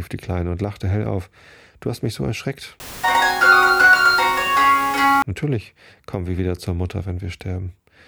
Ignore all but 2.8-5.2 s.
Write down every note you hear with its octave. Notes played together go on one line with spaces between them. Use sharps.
C4 F#4 A#5
A#5
G#5
C4 F#4 F6
D#6
F6
C4 F#4 F#6
F6
F6
C4 F#4 A#5
C#5
C#4 G#4
C#4 G#4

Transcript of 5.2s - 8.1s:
Natürlich kommen wir wieder zur Mutter, wenn wir sterben.